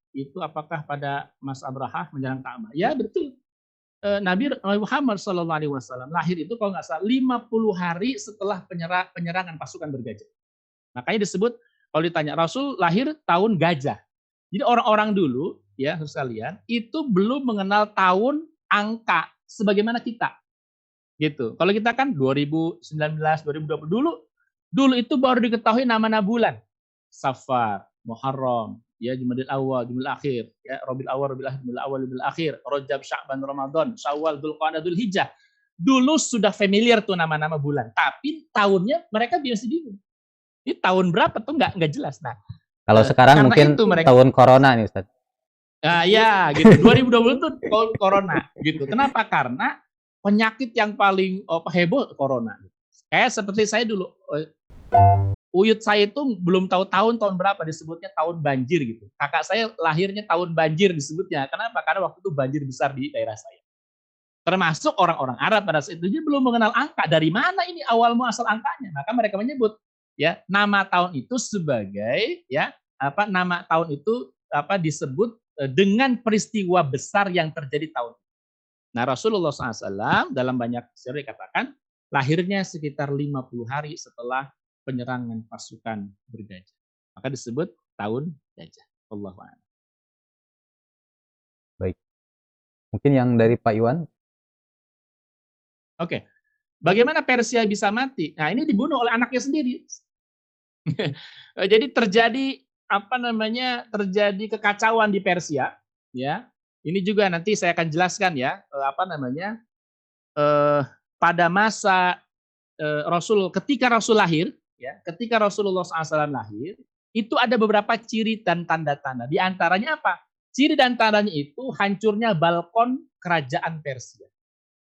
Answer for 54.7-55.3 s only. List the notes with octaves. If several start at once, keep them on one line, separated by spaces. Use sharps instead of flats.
G2 B4 F5 A5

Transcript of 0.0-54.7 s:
itu apakah pada Mas Abraha menyerang Ka'bah? Ya, betul. Nabi Muhammad Shallallahu Alaihi Wasallam lahir itu kalau nggak salah 50 hari setelah penyerang, penyerangan pasukan bergajah. Makanya disebut kalau ditanya Rasul lahir tahun gajah. Jadi orang-orang dulu ya sekalian, itu belum mengenal tahun angka sebagaimana kita. Gitu. Kalau kita kan 2019, 2020 dulu dulu itu baru diketahui nama-nama bulan. Safar, Muharram, ya Jumadil Awal, Jumadil Akhir, ya Rabiul Awal, Rabiul Akhir, Jumadil Awal, Rabiul Akhir, Rajab, Sya'ban, Ramadan, Syawal, Dzulqa'dah, Dzulhijjah. Dulu sudah familiar tuh nama-nama bulan, tapi tahunnya mereka biasa bingung. Ini tahun berapa tuh nggak nggak jelas. Nah, kalau sekarang mungkin mereka, tahun corona nih Ustaz. Nah, ya gitu. 2020 itu corona gitu. Kenapa? Karena penyakit yang paling oh, heboh corona. Kayak seperti saya dulu, eh,